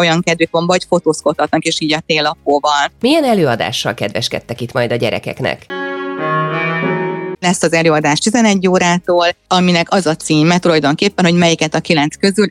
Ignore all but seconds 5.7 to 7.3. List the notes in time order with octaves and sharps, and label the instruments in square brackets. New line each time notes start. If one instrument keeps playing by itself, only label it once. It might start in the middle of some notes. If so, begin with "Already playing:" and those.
Already playing: [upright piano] F#3 [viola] C#4
[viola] D#3
E3
[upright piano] F#3